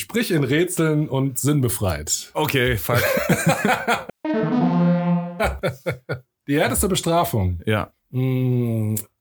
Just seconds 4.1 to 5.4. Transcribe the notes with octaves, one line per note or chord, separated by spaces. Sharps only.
D#4
A3
D#3
B3
F3